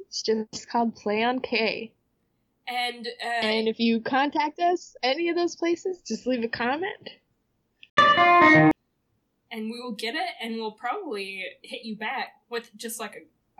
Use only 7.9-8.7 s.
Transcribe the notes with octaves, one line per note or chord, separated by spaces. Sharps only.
D5
F4
D#4
D#3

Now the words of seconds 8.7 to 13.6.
and we will get it and we'll probably hit you back with just like a,